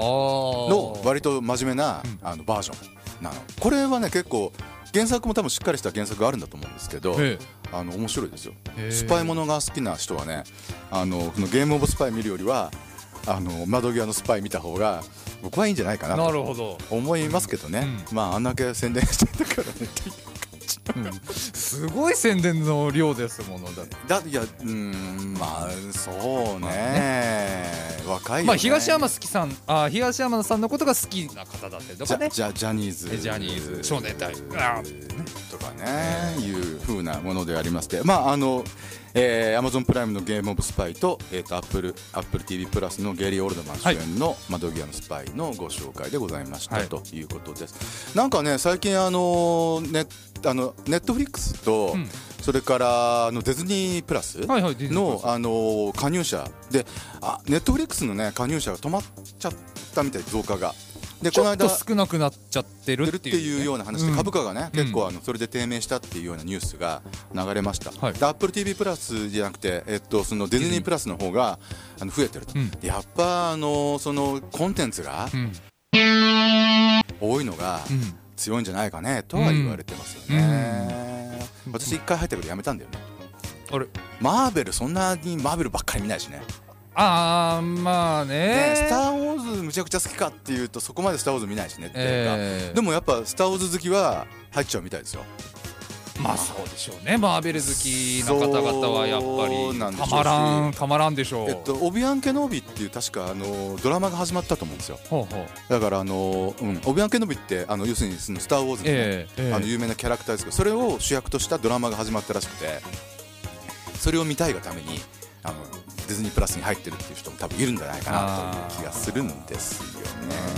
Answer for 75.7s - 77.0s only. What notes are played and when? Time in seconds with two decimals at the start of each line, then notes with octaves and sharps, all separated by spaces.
75.94 A3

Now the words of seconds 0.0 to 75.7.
あの割と真面目な、うん。あのバージョンなの。これはね結構原作も多分しっかりした原作があるんだと思うんですけど、えあの面白いですよ。スパイものが好きな人はねあのこのゲームオブスパイ見るよりはあの窓際のスパイ見た方が僕はいいんじゃないかえなとなるほど、思いますけどね、うまああんだけ宣伝してたからねすごい宣伝の量ですものだだいやうーんまあそうね。若いよね。まあ東山好きさんあ東山さんのことが好きな方だったりとかね。じゃじゃジャニーズ。えジャニーズ。少年隊。あとかね。いう風なものでありまして。まああの えー、Amazon プライムのゲームオブスパイと,、えー、と Apple, Apple TV プラスのゲイリー・オールドマン主演の窓際のスパイのご紹介でございました、はい。ということです。なんかね最近あのネあのネットフリックスと、うん。それからあのディズニープラスはいはいあの加入者であネットフリックスのね加入者が止まっちゃったみたい増加がでちょっと少なくなっちゃってるるっていう,、ような話で、ん。株価がね、うん。結構あのそれで低迷したっていうようなニュースが流れました、はい。で AppleTV プラスじゃなくて、えっと、そのディズニープラスの方が あの増えてると、やっぱあのそのコンテンツがうん。